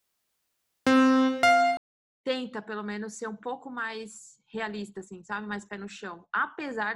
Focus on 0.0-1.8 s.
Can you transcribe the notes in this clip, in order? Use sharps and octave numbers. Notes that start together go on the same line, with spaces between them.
C4
F5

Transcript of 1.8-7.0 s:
tenta pelo menos ser um pouco mais realista, assim, sabe, mais pé no chão, apesar